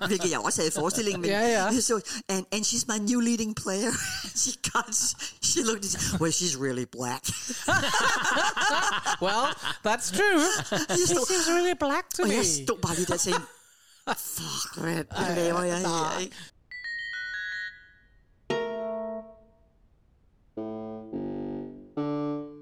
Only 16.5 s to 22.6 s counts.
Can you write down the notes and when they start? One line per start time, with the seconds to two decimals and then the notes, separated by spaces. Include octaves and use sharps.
16.71 B6
16.84 A#6
16.99 G7
17.13 F#6
17.34 G#6
17.52 A#6
18.50 A3 A#4 A#5
20.57 A2
21.13 G1
21.97 D3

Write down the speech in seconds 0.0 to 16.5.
hvilket jeg også havde i forestillingen. Men, Ja, ja. So, and, and she's my new leading player. she got, she looked, well, she's really black. Well, that's true. Jeg stod- seems really black to og me. jeg stod bare lige der og tænkte, Fuck, hvad, hvad laver jeg her, ikke?